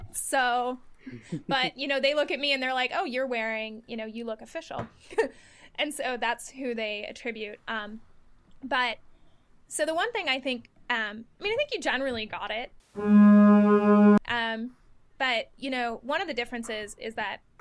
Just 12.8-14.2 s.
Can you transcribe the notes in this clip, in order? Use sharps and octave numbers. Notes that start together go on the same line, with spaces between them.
G#3